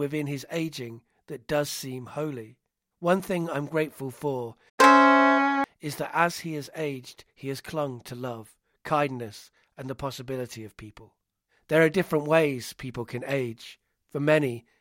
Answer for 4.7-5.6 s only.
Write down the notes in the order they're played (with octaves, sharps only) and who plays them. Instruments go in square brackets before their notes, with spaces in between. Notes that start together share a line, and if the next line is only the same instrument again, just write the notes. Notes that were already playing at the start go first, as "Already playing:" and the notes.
[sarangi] C#4 [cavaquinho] C5 E5